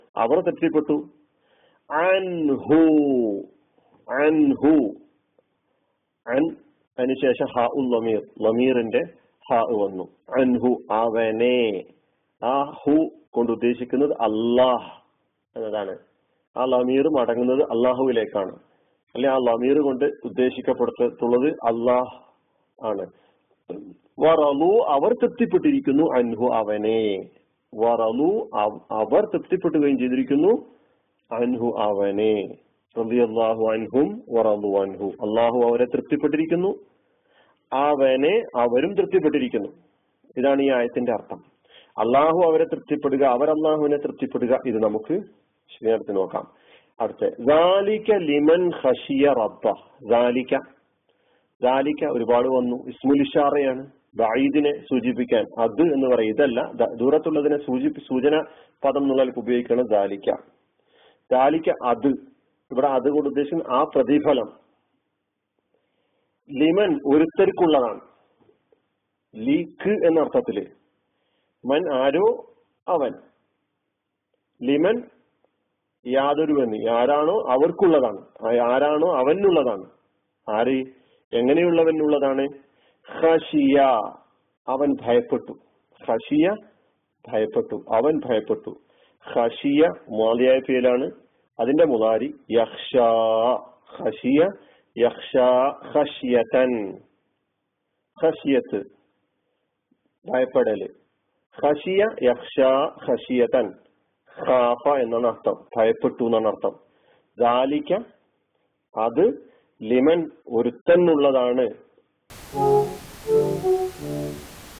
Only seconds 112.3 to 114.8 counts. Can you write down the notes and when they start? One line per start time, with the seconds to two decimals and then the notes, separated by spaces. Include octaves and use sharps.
112.54 C#2 C#3 F#3 G#4
113.26 G2 D3 F3 A4
113.63 F#4
113.99 D2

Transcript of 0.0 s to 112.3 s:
അവർ തെറ്റിപ്പെട്ടു. അൻഹു അൻഹു. അൻ അതിനുശേഷം ഹ ഉൽ ലമീർ ലമീറിന്റെ ഹ വന്നു. അൻഹു അവനെ. ആ ഹു കൊണ്ട് ഉദ്ദേശിക്കുന്നത് അല്ലാഹ് എന്നതാണ്. ആ ലമീർ മടങ്ങുന്നത് അള്ളാഹുവിലേക്കാണ് അല്ലെ? ആ ലമീർ കൊണ്ട് ഉദ്ദേശിക്കപ്പെടുത്തുള്ളത് അള്ളാഹ് ആണ്. വറലു അവർ തൃപ്തിപ്പെട്ടിരിക്കുന്നു അൻഹു അവനെ. വറലു അവർ തൃപ്തിപ്പെട്ടുകയും ചെയ്തിരിക്കുന്നു അൻഹു അവനെ. അള്ളാഹു അൻഹും വറലു അൻഹു. അള്ളാഹു അവരെ തൃപ്തിപ്പെട്ടിരിക്കുന്നു. അവനെ അവരും തൃപ്തിപ്പെട്ടിരിക്കുന്നു. ഇതാണ് ഈ ആയത്തിന്റെ അർത്ഥം. അള്ളാഹു അവരെ തൃപ്തിപ്പെടുക അവർ അള്ളാഹുവിനെ തൃപ്തിപ്പെടുക ഇത് നമുക്ക് ശരിയാക്കി നോക്കാം. അടുത്ത ലിമൻ ഹഷിയ റബ്ബ. ദാലിക്ക ഒരുപാട് വന്നു. ഇസ്മുൽ ഇഷാറയാണ്. ദായിദിനെ സൂചിപ്പിക്കാൻ. അത് എന്ന് പറയും ഇതല്ല. ദൂരത്തുള്ളതിനെ സൂചിപ്പി സൂചന പദം എന്നുള്ളതിൽ ഉപയോഗിക്കണം ദാലിക്ക ദാലിക്ക അത്. ഇവിടെ അത് കൊണ്ട് ഉദ്ദേശിക്കുന്ന ആ പ്രതിഫലം. ലിമൻ ഒരുത്തർക്കുള്ളതാണ്. ലീക്ക് എന്ന അർത്ഥത്തിൽ മൻ ആരോ അവൻ. ലിമൻ യാതൊരുവന്. ആരാണോ അവർക്കുള്ളതാണ്. ആരാണോ അവനുള്ളതാണ്. ആര്? എങ്ങനെയുള്ളവനുള്ളതാണ്? ഹഷിയ അവൻ ഭയപ്പെട്ടു. ഹഷിയ ഭയപ്പെട്ടു. അവൻ ഭയപ്പെട്ടു. ഹഷിയ മാലിയായ പേരാണ്. അതിന്റെ മുതാരി യക്ഷ ഹഷിയ യക്ഷ ഹഷിയതൻ ഹഷിയത്ത് ഭയപ്പെടൽ. ഹഷിയ യക്ഷ ഹഷിയതൻ ഖാഫ എന്നാണ് അർത്ഥം ഭയപ്പെട്ടു എന്നാണ് അർത്ഥം ദാലിക്ക അത് ലിമൻ ഒരുത്തനുള്ളതാണ്